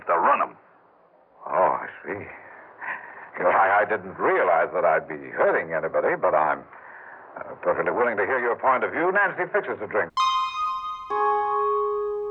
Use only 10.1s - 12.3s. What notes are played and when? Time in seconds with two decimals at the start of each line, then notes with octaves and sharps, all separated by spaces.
10.17 C6 D#6
11.10 G#4 C#6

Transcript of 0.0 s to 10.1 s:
to run them. Oh, I see. You know, I, I didn't realize that I'd be hurting anybody, but I'm uh, perfectly willing to hear your point of view. Nancy, fix us a drink,